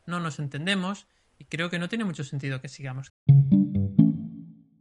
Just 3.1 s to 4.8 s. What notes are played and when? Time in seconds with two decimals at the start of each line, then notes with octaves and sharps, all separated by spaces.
3.29 C#3
3.52 G3 D4
3.75 G2
3.98 E3 A3 C#4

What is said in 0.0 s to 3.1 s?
no nos entendemos y creo que no tiene mucho sentido que sigamos